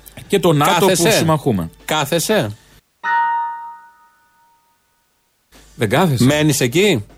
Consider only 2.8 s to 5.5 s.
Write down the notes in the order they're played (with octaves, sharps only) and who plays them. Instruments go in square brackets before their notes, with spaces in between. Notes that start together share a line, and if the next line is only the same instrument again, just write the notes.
[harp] A#5 D#6 E6 F#6 A6 A#6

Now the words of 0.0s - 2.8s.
Και το ΝΑΤΟ που Κάθεσαι. συμμαχούμε. Κάθεσαι.